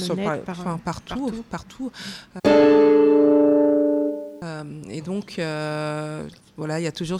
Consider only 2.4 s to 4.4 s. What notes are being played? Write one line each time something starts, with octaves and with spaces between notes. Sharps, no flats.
G#3 D4 A4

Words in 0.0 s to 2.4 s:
le net par, partout partout, partout.